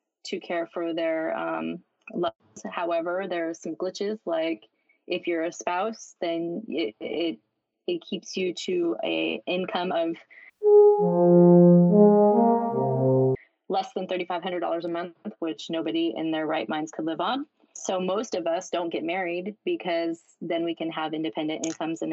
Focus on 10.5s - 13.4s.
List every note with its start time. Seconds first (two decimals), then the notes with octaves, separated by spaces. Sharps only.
10.63 G#4
11.01 F3
11.90 G#3
12.32 A#3
12.73 C3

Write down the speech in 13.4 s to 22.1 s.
less than $3,500 a month, which nobody in their right minds could live on. So most of us don't get married because then we can have independent incomes and